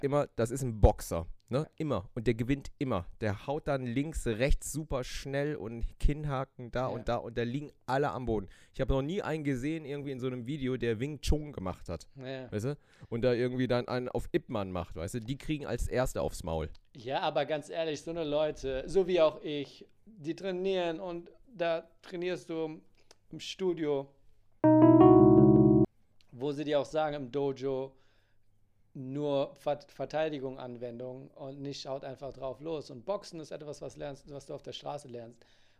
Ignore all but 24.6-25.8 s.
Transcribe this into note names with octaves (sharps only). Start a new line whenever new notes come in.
B2 D#4
B2 E4
C#2 F#4
C#2
C#2
C#2